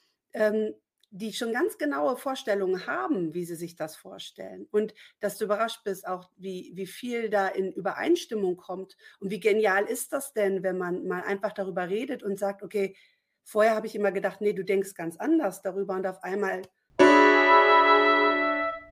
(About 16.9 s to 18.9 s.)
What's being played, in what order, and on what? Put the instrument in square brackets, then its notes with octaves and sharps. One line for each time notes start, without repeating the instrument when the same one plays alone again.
[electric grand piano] D4 C#5 [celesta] F#4 [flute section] G#4 B5 [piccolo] E5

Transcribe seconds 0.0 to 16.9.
ähm, die schon ganz genaue Vorstellungen haben, wie sie sich das vorstellen. Und dass du überrascht bist, auch wie, wie viel da in Übereinstimmung kommt und wie genial ist das denn, wenn man mal einfach darüber redet und sagt, okay, Vorher habe ich immer gedacht, nee, du denkst ganz anders darüber und auf einmal